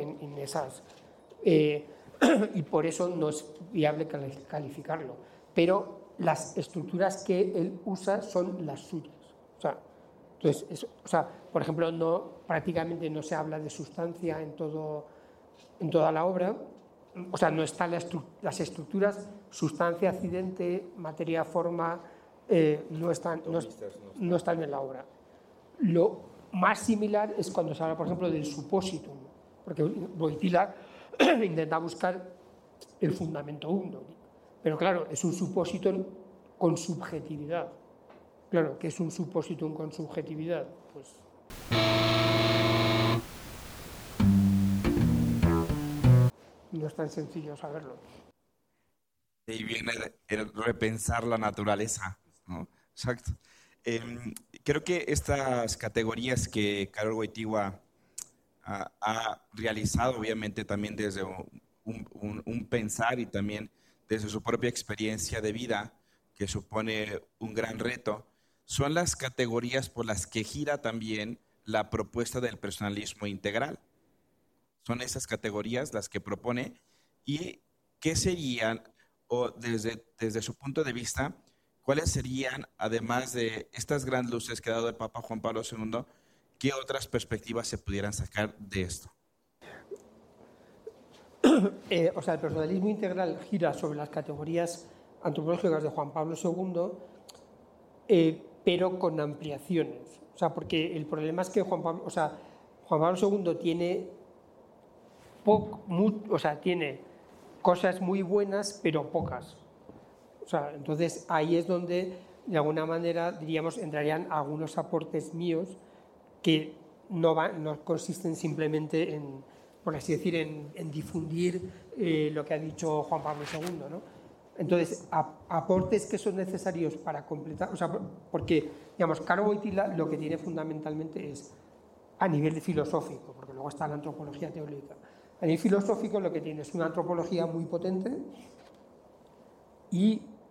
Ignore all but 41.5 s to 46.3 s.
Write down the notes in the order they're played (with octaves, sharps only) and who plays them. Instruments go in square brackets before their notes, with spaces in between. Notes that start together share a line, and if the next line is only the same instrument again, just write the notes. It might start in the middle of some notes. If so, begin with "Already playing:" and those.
[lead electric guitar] A#2 E4
[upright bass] G2 F#3
D4 F4
A#1 E2
E2
D3
B2 F3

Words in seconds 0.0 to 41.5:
en, en esas. Eh, y por eso no es viable calificarlo. Pero las estructuras que él usa son las suyas. O sea, entonces, o sea, por ejemplo, no, prácticamente no se habla de sustancia en todo en toda la obra, o sea, no están las estructuras sustancia, accidente, materia, forma, eh, no, están, no, están en la obra. Lo más similar es cuando se habla, por ejemplo, del supósito, porque Boitila intenta buscar el fundamento uno, pero claro, es un supósito con subjetividad. Claro, que es un supósito con subjetividad, pues